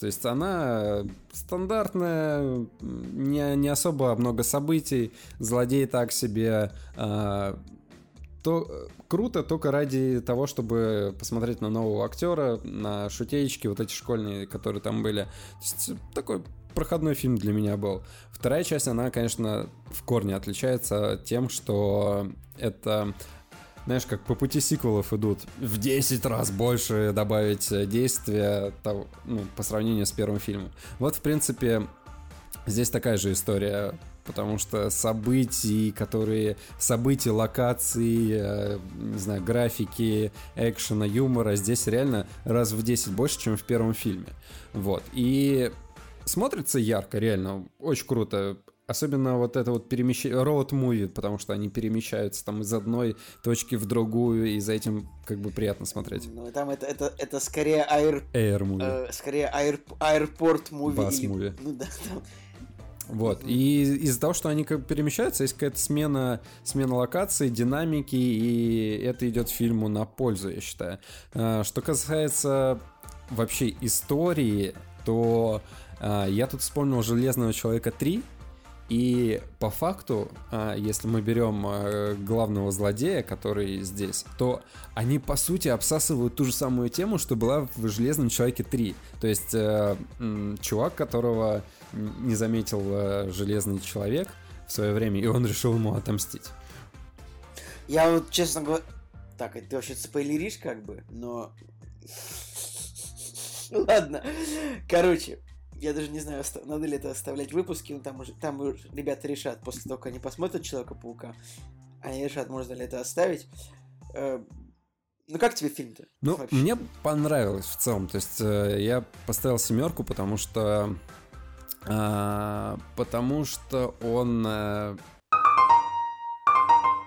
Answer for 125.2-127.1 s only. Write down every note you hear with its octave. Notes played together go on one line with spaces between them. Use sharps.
D#6
D6
C6
A#5
D6
C6
A#5
C6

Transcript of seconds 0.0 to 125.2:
То есть она стандартная, не, не особо много событий, злодей так себе. А, то круто только ради того, чтобы посмотреть на нового актера, на шутеечки вот эти школьные, которые там были. То есть такой проходной фильм для меня был. Вторая часть, она, конечно, в корне отличается тем, что это знаешь, как по пути сиквелов идут в 10 раз больше добавить действия того, ну, по сравнению с первым фильмом. Вот, в принципе, здесь такая же история потому что событий, которые... События, локации, э, не знаю, графики, экшена, юмора здесь реально раз в 10 больше, чем в первом фильме. Вот. И смотрится ярко, реально, очень круто. Особенно вот это вот перемещение, road movie, потому что они перемещаются там из одной точки в другую, и за этим как бы приятно смотреть. Ну, там это, это, это скорее air... Air movie. Э, скорее air, airport movie. Bus или, movie. Ну да, там, вот. И из-за того, что они как перемещаются, есть какая-то смена, смена локации, динамики, и это идет фильму на пользу, я считаю. А, что касается вообще истории, то а, я тут вспомнил Железного человека 3. И по факту, а, если мы берем главного злодея, который здесь, то они по сути обсасывают ту же самую тему, что была в Железном человеке 3. То есть э, чувак, которого не заметил э, Железный Человек в свое время, и он решил ему отомстить. Я вот, честно говоря... Так, ты вообще спойлеришь как бы, но... Ладно. Короче, я даже не знаю, надо ли это оставлять в выпуске, но там, уже, там ребята решат, после того, как они посмотрят Человека-паука, они решат, можно ли это оставить. Э, ну как тебе фильм-то? Ну, вообще? мне понравилось в целом. То есть э, я поставил семерку, потому что а, потому что он а,